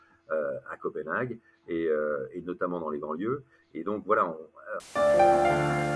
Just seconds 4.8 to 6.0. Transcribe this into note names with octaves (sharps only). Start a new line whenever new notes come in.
D2 D5
F3
G5
D2
F5
D3
D2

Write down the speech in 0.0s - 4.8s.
à Copenhague, et, et, notamment dans les banlieues. Et donc voilà, on,